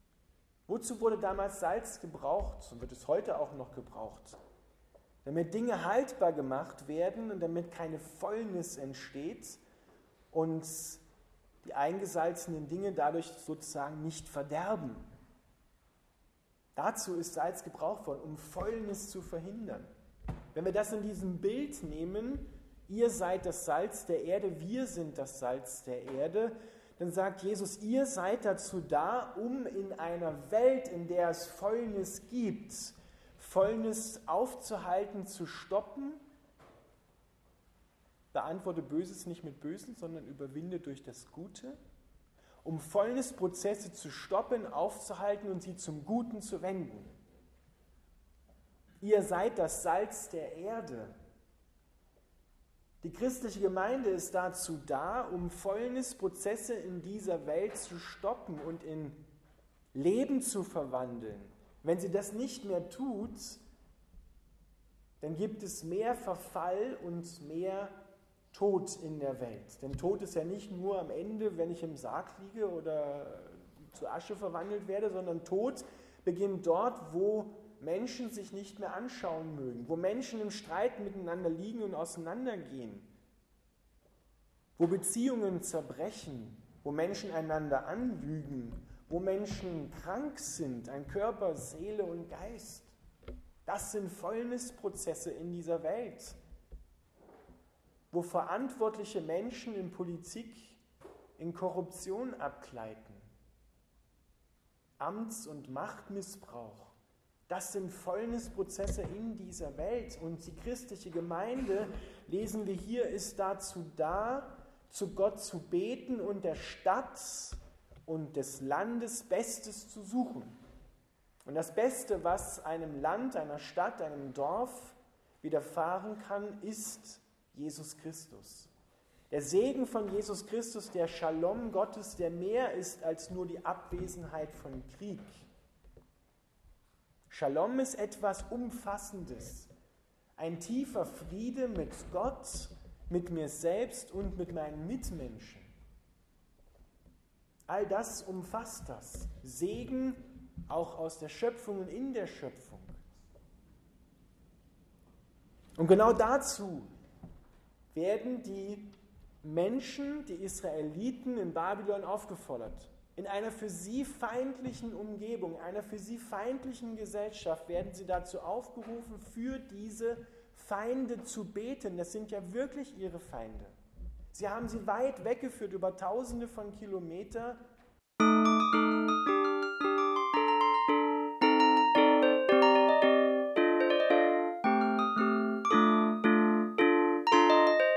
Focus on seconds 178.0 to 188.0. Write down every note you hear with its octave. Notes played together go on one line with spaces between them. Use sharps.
A3 D#4 A4 D#6
D6
D#6
A3 D#4 A4 F6
F6
D#6
D4 G4 D6
F6
F6
D4 G4 D#6
D6
C6
D4 A4 A#5
A#5
C6
A#5
D4 A4
C4 D#4 A4 A#5
A#5
A#5
C4 D#4 A4 D5
C5
C4 G4 D5
A#5
D5
D#5
C4 G4 D5
D4 F4 A4 D#5
C5
D5
D#5
D4 F4 A4 F5
A3 C4 G4 G5
F6
D#6
A3 C4 G4 F6
D6
A3 D4 F4 A4 D#6
A3 D4 F4 A4
D4 F4 A4
A#5
D4 F4 A4 C6
D#5
D#5
C5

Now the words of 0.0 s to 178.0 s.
Wozu wurde damals Salz gebraucht und wird es heute auch noch gebraucht? Damit Dinge haltbar gemacht werden und damit keine Fäulnis entsteht und die eingesalzenen Dinge dadurch sozusagen nicht verderben. Dazu ist Salz gebraucht worden, um Fäulnis zu verhindern. Wenn wir das in diesem Bild nehmen, ihr seid das Salz der Erde, wir sind das Salz der Erde, dann sagt Jesus, ihr seid dazu da, um in einer Welt, in der es Fäulnis gibt, Fäulnis aufzuhalten, zu stoppen Beantworte Böses nicht mit Bösen, sondern überwinde durch das Gute, um Fäulnisprozesse zu stoppen, aufzuhalten und sie zum Guten zu wenden. Ihr seid das Salz der Erde. Die christliche Gemeinde ist dazu da, um Fäulnisprozesse in dieser Welt zu stoppen und in Leben zu verwandeln. Wenn sie das nicht mehr tut, dann gibt es mehr Verfall und mehr Tod in der Welt. Denn Tod ist ja nicht nur am Ende, wenn ich im Sarg liege oder zu Asche verwandelt werde, sondern Tod beginnt dort, wo Menschen sich nicht mehr anschauen mögen, wo Menschen im Streit miteinander liegen und auseinandergehen, wo Beziehungen zerbrechen, wo Menschen einander anlügen, wo Menschen krank sind, ein Körper, Seele und Geist. Das sind Fäulnisprozesse in dieser Welt wo verantwortliche Menschen in Politik in Korruption abgleiten. Amts- und Machtmissbrauch. Das sind Fäulnisprozesse in dieser Welt. Und die christliche Gemeinde, lesen wir hier, ist dazu da, zu Gott zu beten und der Stadt und des Landes Bestes zu suchen. Und das Beste, was einem Land, einer Stadt, einem Dorf widerfahren kann, ist Jesus Christus. Der Segen von Jesus Christus, der Shalom Gottes, der mehr ist als nur die Abwesenheit von Krieg. Shalom ist etwas Umfassendes, ein tiefer Friede mit Gott, mit mir selbst und mit meinen Mitmenschen. All das umfasst das. Segen auch aus der Schöpfung und in der Schöpfung. Und genau dazu werden die Menschen, die Israeliten in Babylon aufgefordert. In einer für sie feindlichen Umgebung, einer für sie feindlichen Gesellschaft werden sie dazu aufgerufen, für diese Feinde zu beten. Das sind ja wirklich ihre Feinde. Sie haben sie weit weggeführt, über tausende von Kilometern